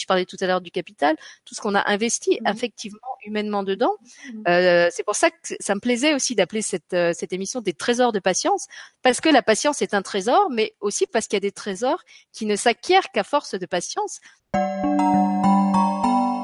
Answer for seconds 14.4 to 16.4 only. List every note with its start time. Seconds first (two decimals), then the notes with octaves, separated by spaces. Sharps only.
14.54 G3 D5 F#5
14.84 D4
14.99 F#5 A#5
15.14 G3
15.44 G3 G5 B5
15.74 G3 A#5 C#6
16.04 B3 G5 B5